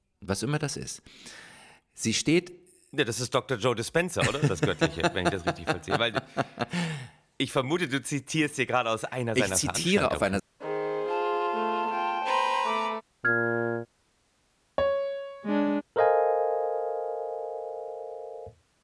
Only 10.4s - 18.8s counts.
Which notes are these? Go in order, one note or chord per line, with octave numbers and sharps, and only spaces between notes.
D#3 G#4 C5
F4 A5
A3
F4 G5
B4 C5 A#5
A3 D6
A#2 F6 G#6
C#5
G#3 D4
A4 A#4 C5 D#5 F5 G#5